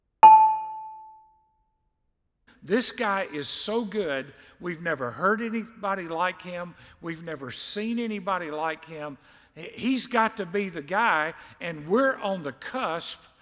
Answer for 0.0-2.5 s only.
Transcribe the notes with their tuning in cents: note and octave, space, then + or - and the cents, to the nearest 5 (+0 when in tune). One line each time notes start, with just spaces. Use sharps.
A5 -15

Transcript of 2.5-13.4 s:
this guy is so good. We've never heard anybody like him, we've never seen anybody like him. He's got to be the guy, and we're on the cusp